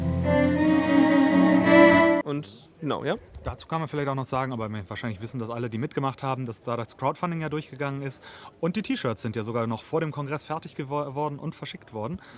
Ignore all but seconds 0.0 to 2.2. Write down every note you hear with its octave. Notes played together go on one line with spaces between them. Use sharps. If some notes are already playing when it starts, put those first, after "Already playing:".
Already playing: F2 C3 E3
C4 D4
A#2 F#3 A#3 C#4 D#4
A#2 F#3 A3
D4 E4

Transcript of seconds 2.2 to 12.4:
Und genau, ja. Dazu kann man vielleicht auch noch sagen, aber wahrscheinlich wissen das alle, die mitgemacht haben, dass da das Crowdfunding ja durchgegangen ist. Und die T-Shirts sind ja sogar noch vor dem Kongress fertig geworden und verschickt worden.